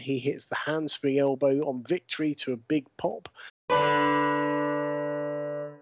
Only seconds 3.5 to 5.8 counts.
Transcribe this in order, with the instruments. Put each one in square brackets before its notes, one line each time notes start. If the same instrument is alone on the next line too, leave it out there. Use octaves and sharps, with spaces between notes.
[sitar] D3 D4 B4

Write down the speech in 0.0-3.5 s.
He hits the handspring elbow on Victory to a big pop.